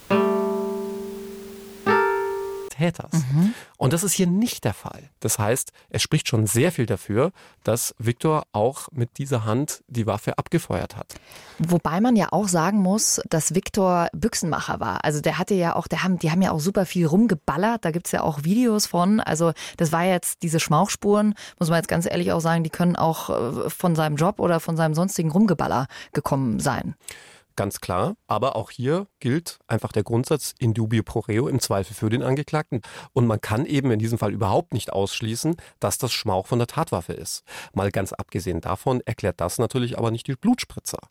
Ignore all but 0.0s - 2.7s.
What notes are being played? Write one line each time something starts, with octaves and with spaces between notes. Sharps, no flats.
G3 A3
G4 A4 A#4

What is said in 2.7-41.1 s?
Täters. Mhm. Und das ist hier nicht der Fall. Das heißt, es spricht schon sehr viel dafür, dass Viktor auch mit dieser Hand die Waffe abgefeuert hat. Wobei man ja auch sagen muss, dass Viktor Büchsenmacher war. Also der hatte ja auch, der haben, die haben ja auch super viel rumgeballert. Da gibt's ja auch Videos von. Also das war jetzt diese Schmauchspuren, muss man jetzt ganz ehrlich auch sagen, die können auch äh, von seinem Job oder von seinem sonstigen Rumgeballer gekommen sein ganz klar. Aber auch hier gilt einfach der Grundsatz in dubio pro reo im Zweifel für den Angeklagten. Und man kann eben in diesem Fall überhaupt nicht ausschließen, dass das Schmauch von der Tatwaffe ist. Mal ganz abgesehen davon erklärt das natürlich aber nicht die Blutspritzer.